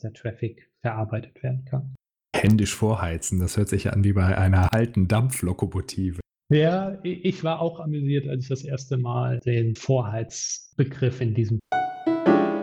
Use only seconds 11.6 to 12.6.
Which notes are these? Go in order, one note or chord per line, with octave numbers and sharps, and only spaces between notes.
F#5
E4
F3 G#3 C#4 D4 E4 G4